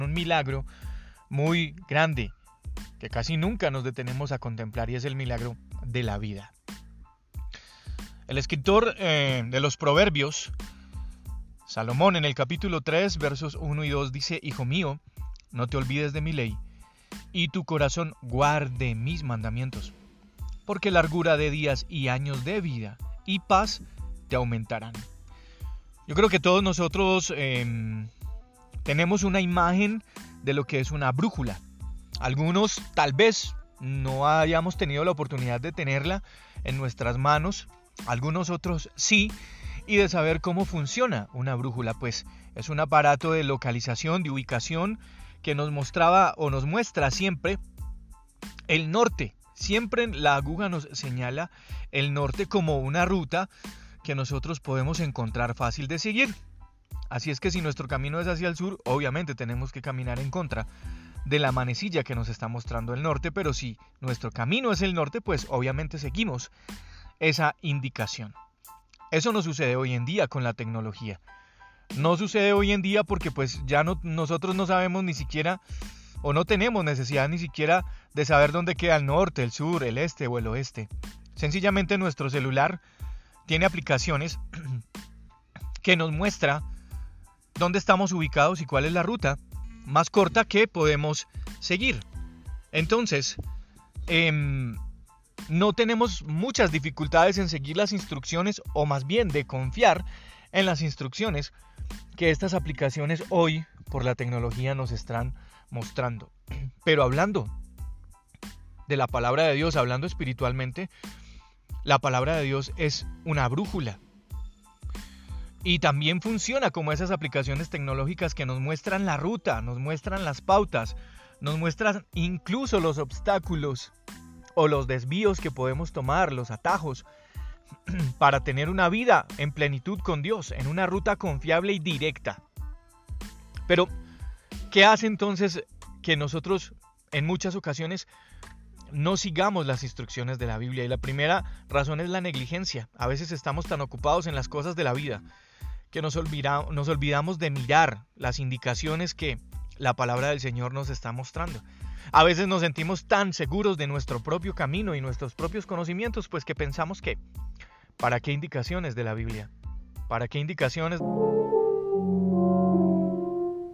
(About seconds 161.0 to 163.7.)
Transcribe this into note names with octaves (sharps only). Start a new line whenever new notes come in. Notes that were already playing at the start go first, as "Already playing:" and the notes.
Already playing: C#3 F3 G#3
A4
G4
F#2 C#3 F#3
F4
E4
F4